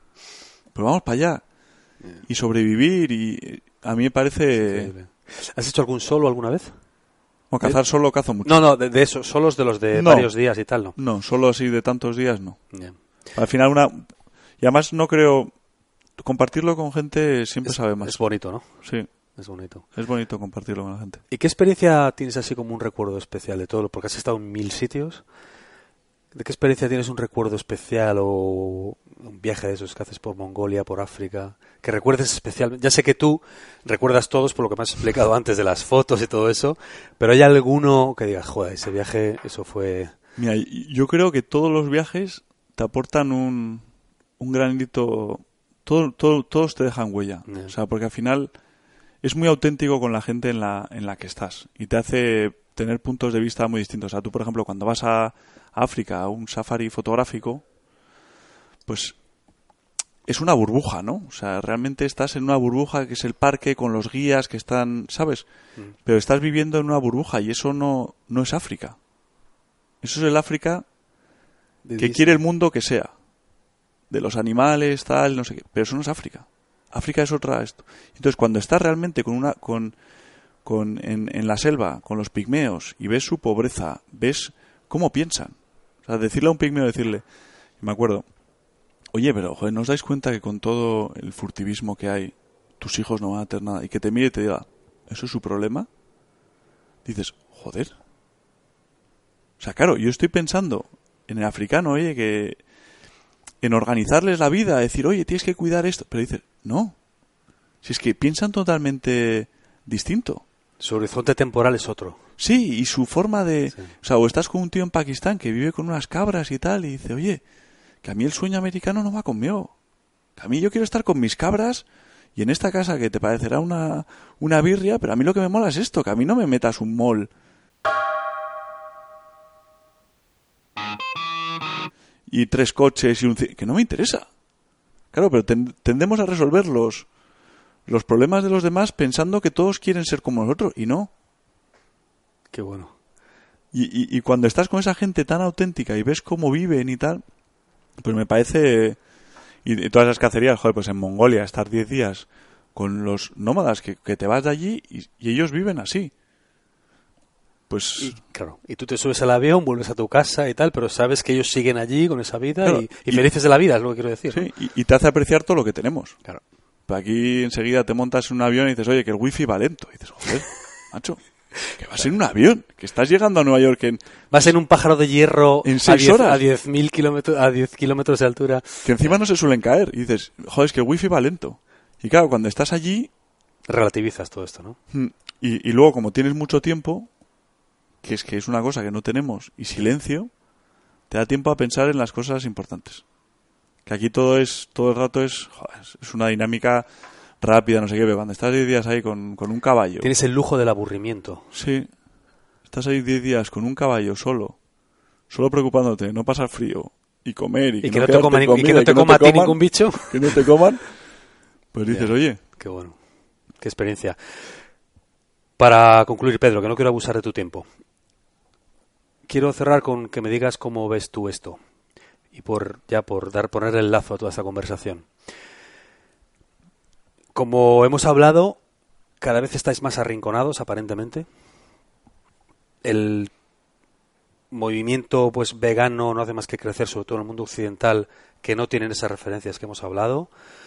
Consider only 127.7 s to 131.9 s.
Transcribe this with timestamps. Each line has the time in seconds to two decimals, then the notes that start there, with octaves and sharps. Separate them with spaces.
127.85 D#5 E5 G5 C#6 F6 G#6
130.77 G#2
131.00 C5
131.16 E3
131.62 D#3 F#3